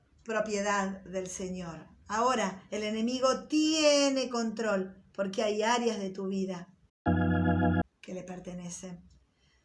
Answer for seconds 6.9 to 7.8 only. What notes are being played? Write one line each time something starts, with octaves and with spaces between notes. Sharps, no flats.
F#2 F3 B3 D#4 F5 G#5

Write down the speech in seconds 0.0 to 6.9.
propiedad del Señor. Ahora, el enemigo tiene control porque hay áreas de tu vida